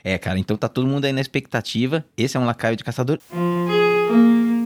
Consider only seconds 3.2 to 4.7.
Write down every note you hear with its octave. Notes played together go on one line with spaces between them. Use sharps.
F3
G#4
A#3